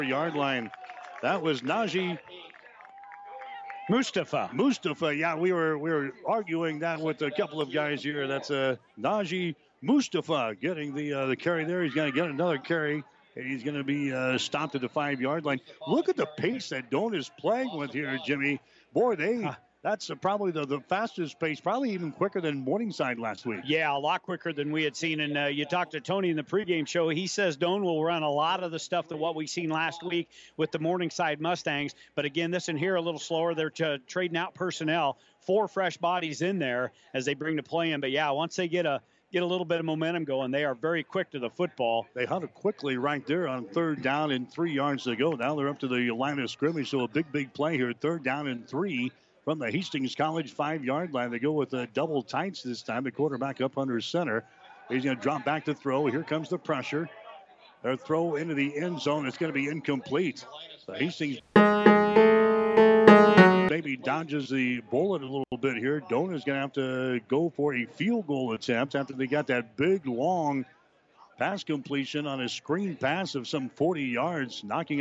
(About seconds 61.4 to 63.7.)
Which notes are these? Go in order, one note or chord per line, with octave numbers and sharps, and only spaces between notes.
G#3
G#3
A3
A3
G#3
F#3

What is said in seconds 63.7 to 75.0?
maybe dodges the bullet a little bit here. Doane is going to have to go for a field goal attempt after they got that big, long pass completion on a screen pass of some 40 yards, knocking